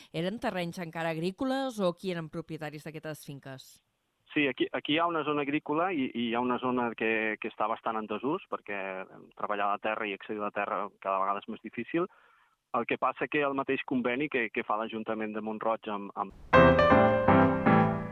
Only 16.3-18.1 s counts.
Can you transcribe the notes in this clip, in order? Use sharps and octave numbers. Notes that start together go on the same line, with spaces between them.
E2 C3 E3 C5
D5
A2 G3 D4 C5
G2 E3 G3 C4
A2 E3 G3